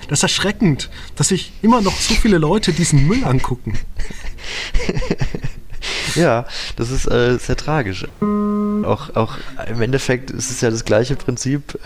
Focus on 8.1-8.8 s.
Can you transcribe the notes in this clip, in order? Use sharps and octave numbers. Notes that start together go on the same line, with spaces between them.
G#3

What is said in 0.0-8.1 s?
das ist erschreckend, dass sich immer noch so viele Leute diesen Müll angucken. ja, das ist äh, sehr tragisch.